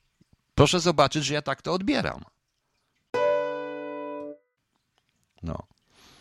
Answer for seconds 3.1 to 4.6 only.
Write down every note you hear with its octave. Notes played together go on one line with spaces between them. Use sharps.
D3 D4 B4 B5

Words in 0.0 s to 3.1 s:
Proszę zobaczyć, że ja tak to odbieram.